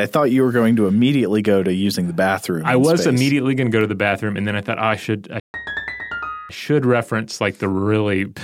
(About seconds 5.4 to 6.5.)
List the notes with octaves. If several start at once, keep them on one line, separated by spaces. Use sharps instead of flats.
A#6
G#6
A6
B6
A#6
F6
D#6